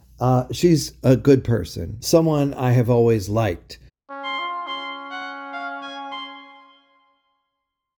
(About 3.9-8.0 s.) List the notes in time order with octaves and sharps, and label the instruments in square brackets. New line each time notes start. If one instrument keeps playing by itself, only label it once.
[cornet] C#4
[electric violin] C6
[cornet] F4
[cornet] C#4 [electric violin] C6
[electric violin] F#5
F5
G#5
C6